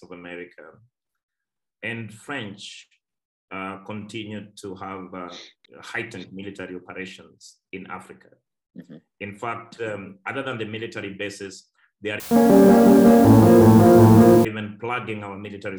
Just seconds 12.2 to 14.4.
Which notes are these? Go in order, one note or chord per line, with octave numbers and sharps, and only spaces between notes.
A#3 C#4
G3
A#3 C#4
G3
A#3 C#4
A2
F3 A#3
A2
F3 A#3
A2
F3 A#3